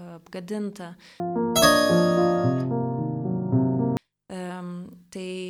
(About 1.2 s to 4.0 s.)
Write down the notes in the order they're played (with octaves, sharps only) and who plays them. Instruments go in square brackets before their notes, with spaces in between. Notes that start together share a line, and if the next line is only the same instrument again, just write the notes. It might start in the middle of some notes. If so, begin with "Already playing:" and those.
Already playing: [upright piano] F3 F4
A#3
[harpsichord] E5
[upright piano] D4 [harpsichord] C#5 D#5
[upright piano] F3
F4
C3
A#3
D#3
F#3
C3
A#3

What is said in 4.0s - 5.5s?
Tai